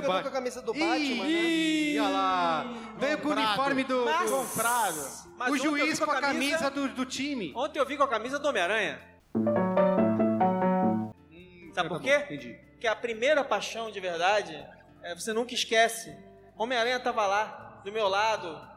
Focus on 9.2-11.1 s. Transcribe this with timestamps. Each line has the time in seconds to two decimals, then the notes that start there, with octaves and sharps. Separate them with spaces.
9.35 A2
9.47 D5
9.56 F#3 C#5
9.76 F#3 D5
9.97 A2 E5
10.19 A2 E5
10.40 F#3 F#5
10.62 F#3
10.82 A2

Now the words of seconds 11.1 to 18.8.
Hum, sabe tá por quê? Entendi. Porque a primeira paixão de verdade, é, você nunca esquece. Homem-Aranha tava lá, do meu lado,